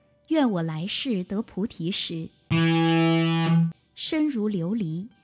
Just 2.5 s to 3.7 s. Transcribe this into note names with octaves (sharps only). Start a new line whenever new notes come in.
E3